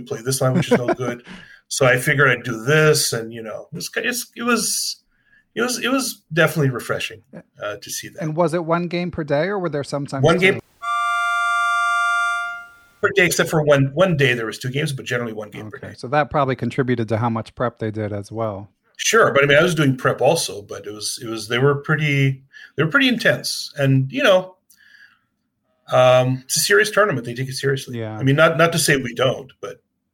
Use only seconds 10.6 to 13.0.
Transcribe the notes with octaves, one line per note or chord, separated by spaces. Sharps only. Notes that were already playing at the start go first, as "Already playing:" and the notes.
F5 D6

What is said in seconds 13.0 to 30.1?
per day, except for one one day there was two games, but generally one game per day. so that probably contributed to how much prep they did as well. Sure, but I mean, I was doing prep also, but it was it was they were pretty they were pretty intense, and you know, um, it's a serious tournament. They take it seriously. Yeah. I mean, not not to say we don't, but